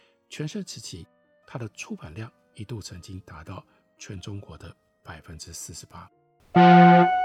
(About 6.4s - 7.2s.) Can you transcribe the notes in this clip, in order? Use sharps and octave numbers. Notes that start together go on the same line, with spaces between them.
F3 F#5